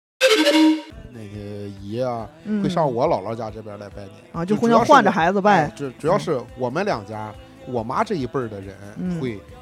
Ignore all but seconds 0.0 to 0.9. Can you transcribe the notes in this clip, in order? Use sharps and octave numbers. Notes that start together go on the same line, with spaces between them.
C5
A4
D#4
D5
D#4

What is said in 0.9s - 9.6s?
那些姨啊，嗯会上我姥姥家这边来拜年啊，就互相换着孩子哎拜。主主要是我们两家，我妈这一辈儿的人嗯会、